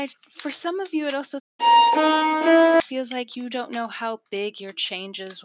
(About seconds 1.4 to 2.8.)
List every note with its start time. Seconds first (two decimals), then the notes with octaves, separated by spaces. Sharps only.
1.61 A#5
1.95 D#4
2.43 E4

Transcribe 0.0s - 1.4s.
I, for some of you, it also